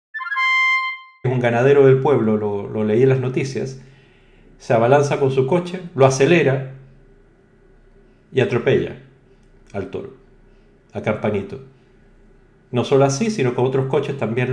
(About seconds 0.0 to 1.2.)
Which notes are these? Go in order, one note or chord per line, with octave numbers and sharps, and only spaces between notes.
A6
C6
F6
G#6
C6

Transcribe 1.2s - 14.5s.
es un ganadero del pueblo, lo, lo leí en las noticias, se abalanza con su coche, lo acelera y atropella al toro, a Campanito. No solo así, sino que otros coches también